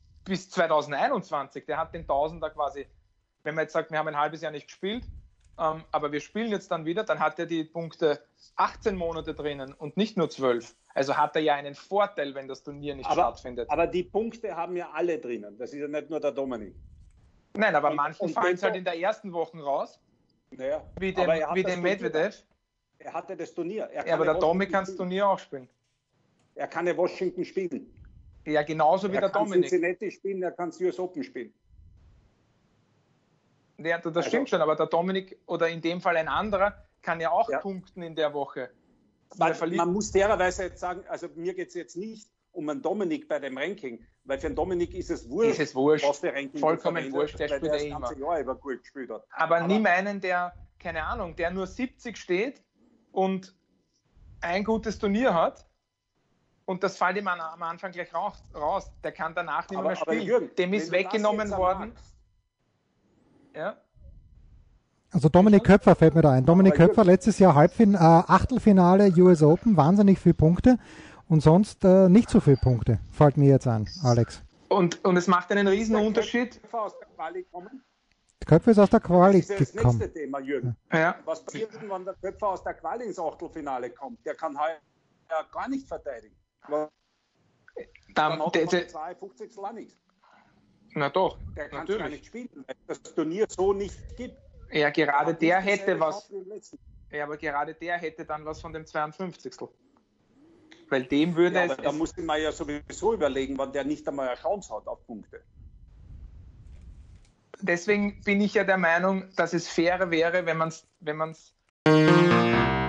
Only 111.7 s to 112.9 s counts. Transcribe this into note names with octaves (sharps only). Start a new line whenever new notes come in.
D#3
F3
A#2
C2